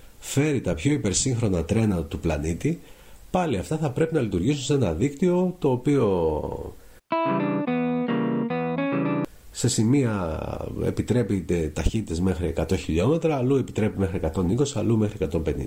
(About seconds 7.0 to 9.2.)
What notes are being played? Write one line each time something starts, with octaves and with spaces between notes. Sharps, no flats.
E4
C#3 E3 G3
D4
E2 B3
C#3 E3 G3 A#3
E2 B3
C#4
C#3 E3 G3
D4